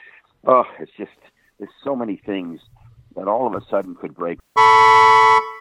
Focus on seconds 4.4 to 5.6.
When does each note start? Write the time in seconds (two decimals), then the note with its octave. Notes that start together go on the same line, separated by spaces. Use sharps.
4.57 A4 B5 C#6